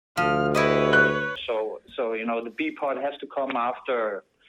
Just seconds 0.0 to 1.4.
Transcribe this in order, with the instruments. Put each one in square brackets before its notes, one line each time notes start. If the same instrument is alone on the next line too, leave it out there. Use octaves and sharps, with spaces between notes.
[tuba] D2 [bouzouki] F3 [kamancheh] F6
[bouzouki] E4 G4 D#5 [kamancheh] B4 C#5
[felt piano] F#6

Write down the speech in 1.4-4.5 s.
So so you know the B part has to come after